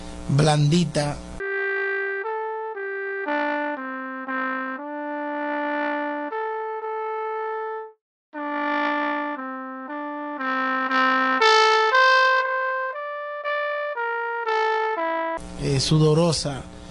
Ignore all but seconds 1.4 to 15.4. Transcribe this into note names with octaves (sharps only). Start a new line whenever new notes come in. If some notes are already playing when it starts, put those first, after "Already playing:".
Already playing: G4
A4
G4
D4
C4
C4
D4
A4
A4
D4
C4
D4
C4
C4
A4
C5
C5
D5
D5
A#4
A4
E4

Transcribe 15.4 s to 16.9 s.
eh, sudorosa,